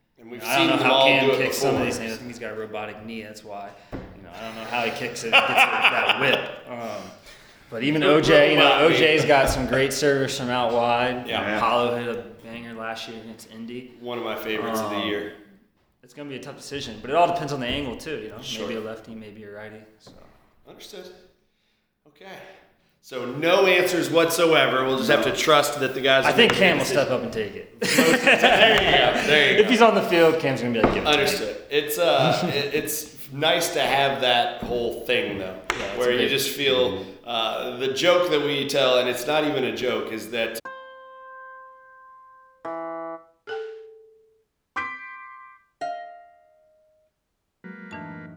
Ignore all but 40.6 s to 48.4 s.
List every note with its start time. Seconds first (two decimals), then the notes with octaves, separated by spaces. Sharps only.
40.65 C5
42.65 E3
43.47 G#4 A4 G5
44.76 C6 D6 G6 B6 D7
45.81 D#5 F5
47.64 F#3 G#3 A#3 B4
47.91 F#2 A2 E3 D4 D#4 A5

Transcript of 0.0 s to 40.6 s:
and we've I seen don't know how Cam kicks before. some of these things. I think he's got a robotic knee. That's why. You know, I don't know how he kicks it. Gets it that whip. Um, but even OJ, you know, OJ's got some great service from out wide. Yeah. Paolo hit a banger last year against Indy. One of my favorites of the Um, year. It's gonna be a tough decision, but it all depends on the angle too. You know, Sure. maybe a lefty, maybe a righty. So. Understood. Okay. So no answers whatsoever. We'll just have to trust that the guys. I think Cam will step up and take it. there you go. There you if go. he's on the field, Cam's gonna be like, give it to. Understood. It's uh, it- it's nice to have that whole thing though, it's where you just feel uh, the joke that we tell, and it's not even a joke, is that